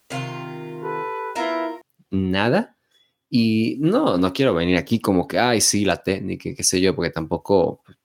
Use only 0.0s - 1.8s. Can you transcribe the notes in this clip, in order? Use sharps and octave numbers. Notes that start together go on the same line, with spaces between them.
C3 D#3 F4
G4 A4 B4
B3 E4 F4 A#4 E5 F5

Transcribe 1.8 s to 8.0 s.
nada. Y no, no quiero venir aquí como que, ay, sí, la técnica, qué sé yo, porque tampoco